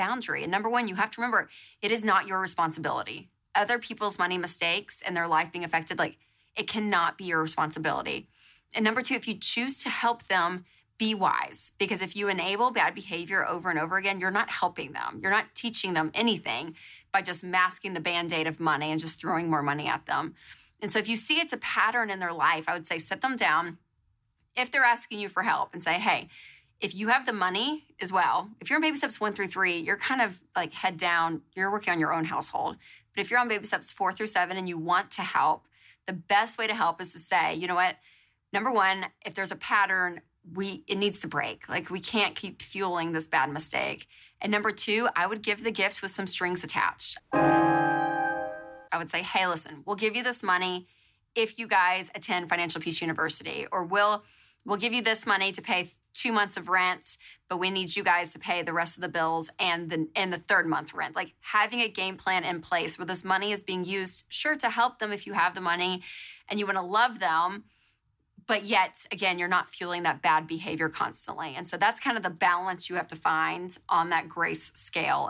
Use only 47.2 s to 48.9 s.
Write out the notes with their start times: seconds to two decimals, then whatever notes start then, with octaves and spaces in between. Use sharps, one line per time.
47.33 D3 E3 C5 D#5 G5 G#5